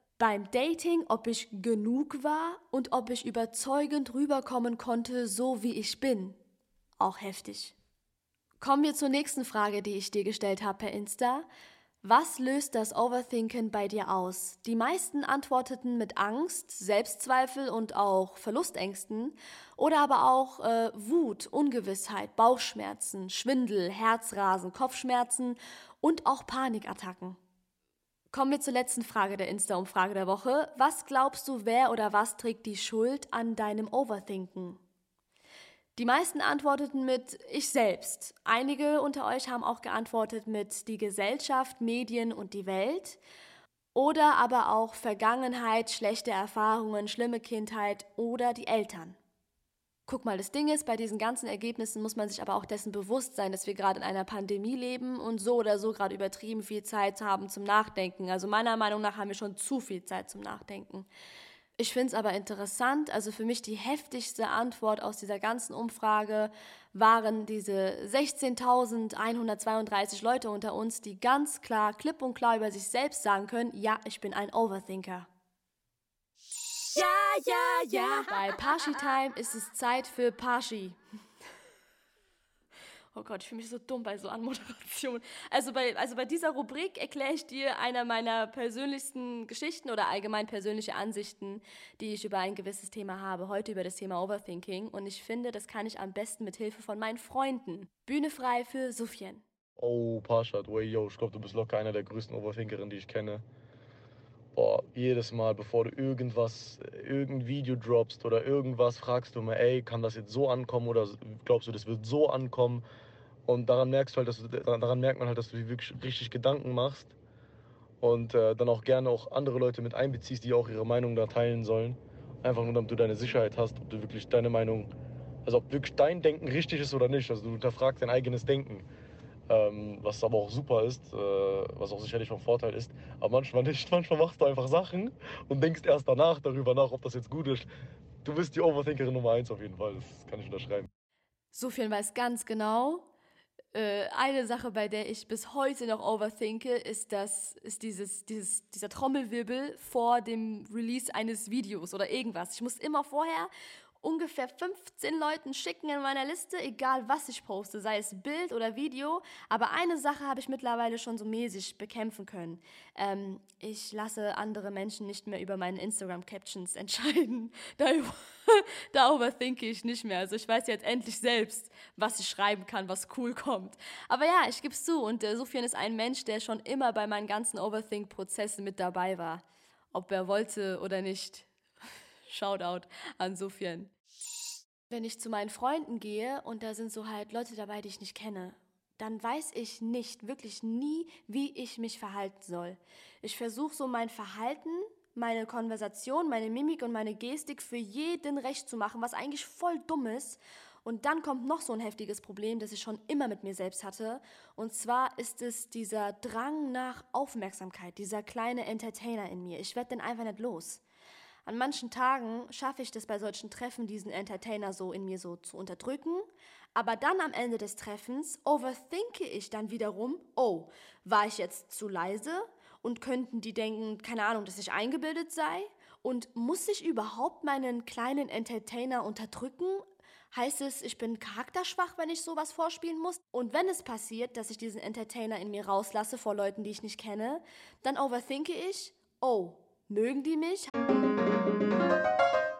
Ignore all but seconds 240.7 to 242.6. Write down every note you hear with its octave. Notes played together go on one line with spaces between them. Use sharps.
A#3 C#4
G#3 C4
G#3
F#3 A#3
G#3
F#3 A#3
G#3
G#3
F#3 A#3
C#4 F4
C5 D#5
D#5 F#5
C#5 F5
C5 D#5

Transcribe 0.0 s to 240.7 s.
beim Dating, ob ich genug war und ob ich überzeugend rüberkommen konnte, so wie ich bin. Auch heftig. Kommen wir zur nächsten Frage, die ich dir gestellt habe per Insta. Was löst das Overthinken bei dir aus? Die meisten antworteten mit Angst, Selbstzweifel und auch Verlustängsten oder aber auch äh, Wut, Ungewissheit, Bauchschmerzen, Schwindel, Herzrasen, Kopfschmerzen und auch Panikattacken. Kommen wir zur letzten Frage der Insta-Umfrage der Woche. Was glaubst du, wer oder was trägt die Schuld an deinem Overthinken? Die meisten antworteten mit ich selbst. Einige unter euch haben auch geantwortet mit die Gesellschaft, Medien und die Welt. Oder aber auch Vergangenheit, schlechte Erfahrungen, schlimme Kindheit oder die Eltern. Guck mal, das Ding ist, bei diesen ganzen Ergebnissen muss man sich aber auch dessen bewusst sein, dass wir gerade in einer Pandemie leben und so oder so gerade übertrieben viel Zeit haben zum Nachdenken. Also meiner Meinung nach haben wir schon zu viel Zeit zum Nachdenken. Ich finde es aber interessant, also für mich die heftigste Antwort aus dieser ganzen Umfrage waren diese 16.132 Leute unter uns, die ganz klar, klipp und klar über sich selbst sagen können, ja, ich bin ein Overthinker. Ja, ja, ja. Bei Parshi Time ist es Zeit für Parshi. Oh Gott, ich fühle mich so dumm bei so Anmoderation. Also bei, also bei dieser Rubrik erkläre ich dir einer meiner persönlichsten Geschichten oder allgemein persönliche Ansichten, die ich über ein gewisses Thema habe. Heute über das Thema Overthinking. Und ich finde, das kann ich am besten mit Hilfe von meinen Freunden. Bühne frei für Sufjan. Oh, Parshad, way, yo, ich glaube, du bist locker einer der größten Overthinkerinnen, die ich kenne. Boah, jedes Mal, bevor du irgendwas, irgendein Video droppst oder irgendwas, fragst du mal, ey, kann das jetzt so ankommen oder glaubst du, das wird so ankommen? Und daran merkst halt, dass du, daran merkt man halt, dass du dir wirklich richtig Gedanken machst und äh, dann auch gerne auch andere Leute mit einbeziehst, die auch ihre Meinung da teilen sollen. Einfach nur, damit du deine Sicherheit hast, ob du wirklich deine Meinung, also ob wirklich dein Denken richtig ist oder nicht. Also du hinterfragst dein eigenes Denken ähm, was aber auch super ist, äh, was auch sicherlich von Vorteil ist. Aber manchmal nicht. Manchmal machst du einfach Sachen und denkst erst danach darüber nach, ob das jetzt gut ist. Du bist die Overthinkerin Nummer eins auf jeden Fall, das kann ich unterschreiben. Sofian weiß ganz genau. Äh, eine Sache, bei der ich bis heute noch overthinke, ist, das, ist dieses, dieses, dieser Trommelwirbel vor dem Release eines Videos oder irgendwas. Ich muss immer vorher ungefähr 15 Leuten schicken in meiner Liste, egal was ich poste, sei es Bild oder Video. Aber eine Sache habe ich mittlerweile schon so mäßig bekämpfen können. Ähm, ich lasse andere Menschen nicht mehr über meine Instagram-Captions entscheiden. Da, da overthinke ich nicht mehr. Also ich weiß jetzt endlich selbst, was ich schreiben kann, was cool kommt. Aber ja, ich gebe es zu. Und äh, Sofian ist ein Mensch, der schon immer bei meinen ganzen Overthink-Prozessen mit dabei war. Ob er wollte oder nicht. Shoutout an Sofian. Wenn ich zu meinen Freunden gehe und da sind so halt Leute dabei, die ich nicht kenne, dann weiß ich nicht, wirklich nie, wie ich mich verhalten soll. Ich versuche so mein Verhalten, meine Konversation, meine Mimik und meine Gestik für jeden recht zu machen, was eigentlich voll dumm ist. Und dann kommt noch so ein heftiges Problem, das ich schon immer mit mir selbst hatte. Und zwar ist es dieser Drang nach Aufmerksamkeit, dieser kleine Entertainer in mir. Ich werde den einfach nicht los. An manchen Tagen schaffe ich das bei solchen Treffen, diesen Entertainer so in mir so zu unterdrücken. Aber dann am Ende des Treffens overthinke ich dann wiederum, oh, war ich jetzt zu leise? Und könnten die denken, keine Ahnung, dass ich eingebildet sei? Und muss ich überhaupt meinen kleinen Entertainer unterdrücken? Heißt es, ich bin charakterschwach, wenn ich sowas vorspielen muss? Und wenn es passiert, dass ich diesen Entertainer in mir rauslasse vor Leuten, die ich nicht kenne, dann overthinke ich, oh, Mögen die mich?